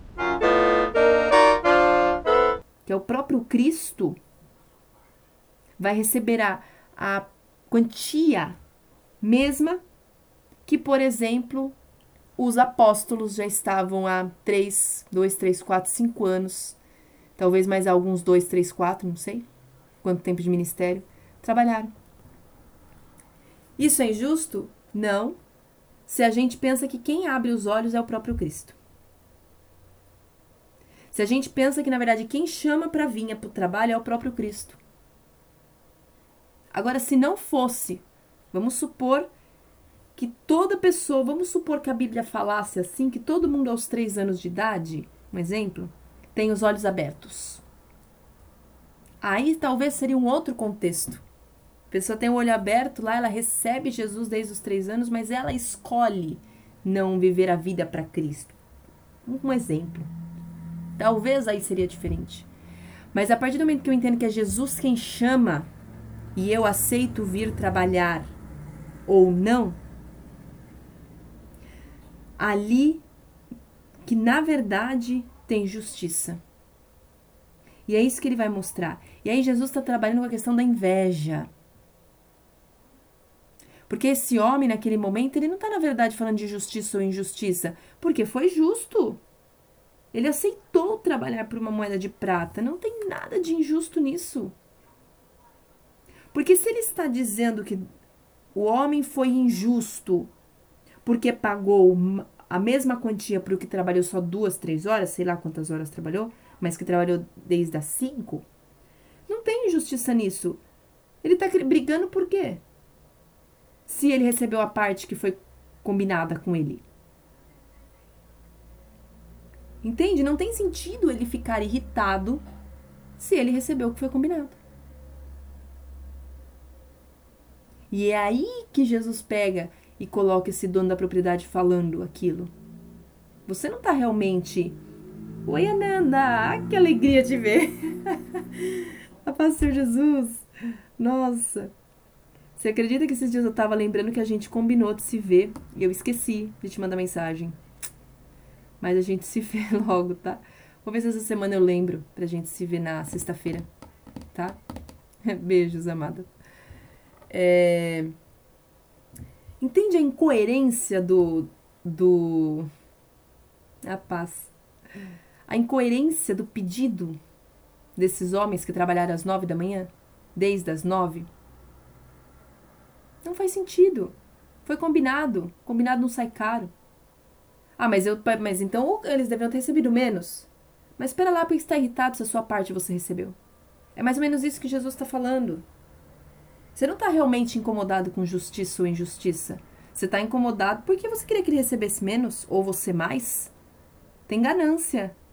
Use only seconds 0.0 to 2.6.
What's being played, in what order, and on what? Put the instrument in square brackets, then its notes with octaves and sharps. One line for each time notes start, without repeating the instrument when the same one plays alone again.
[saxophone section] F#2 C#4 F4
A2 B3 D#4 F4 A4
A#3 D4 D#4 A#4
D#4 F4 F#4 A#4 D5
F3 D4 F4
B3 E4 A4 B4 C5